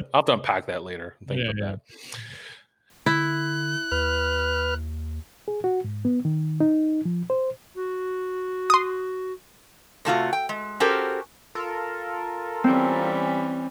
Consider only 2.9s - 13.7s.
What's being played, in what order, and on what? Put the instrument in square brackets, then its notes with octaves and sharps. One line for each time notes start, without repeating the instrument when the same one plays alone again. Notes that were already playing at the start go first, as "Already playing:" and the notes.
[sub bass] D3 [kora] E4 [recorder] F#6
[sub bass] D#2 [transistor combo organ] B4 F6
[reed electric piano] G#4
F#4
G#2
B3
D#3
D#4
F3
C5
[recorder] F#4
[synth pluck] C6 D#6
[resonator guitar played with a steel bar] C3 A3 F4 F#4
G5
G#3
C#4 F#4 G4 A4 A#4 C5
[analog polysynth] F4 A4 A#4
[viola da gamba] E3 G3 C#4 [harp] C4